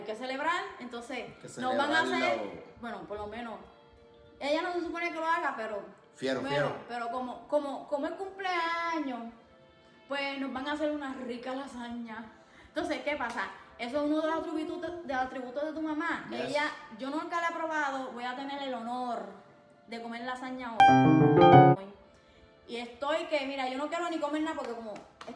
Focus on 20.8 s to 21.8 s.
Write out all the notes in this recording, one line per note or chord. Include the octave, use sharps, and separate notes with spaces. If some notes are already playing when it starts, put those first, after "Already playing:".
Already playing: G5
C3
D#3
D3
F3 G5
C#3 F#5